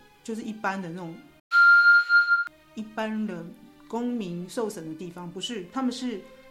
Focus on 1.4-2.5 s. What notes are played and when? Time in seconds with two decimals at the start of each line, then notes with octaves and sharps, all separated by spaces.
1.52 F6